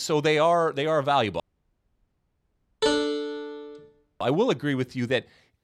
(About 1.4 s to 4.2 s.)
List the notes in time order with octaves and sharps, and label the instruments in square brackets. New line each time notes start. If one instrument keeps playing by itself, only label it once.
[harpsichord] D4 A4